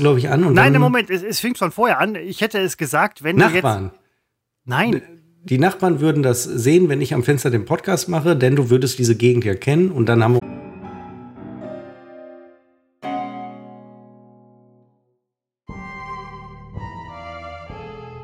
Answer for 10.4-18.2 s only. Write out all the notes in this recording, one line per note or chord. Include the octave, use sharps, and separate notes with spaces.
B1 E2 C3 A3 D4 D#7
F#2
B1 F#2 B3 G5 G#5 E6
B2
C2 B2 D#3
C4 F4 D5 D#5
B2 G#3 C#4 F#5
D1 F#3 G3 G4 C6
E2 D#3 E3 A#5 B5
D5 F5
E1 G#4 A4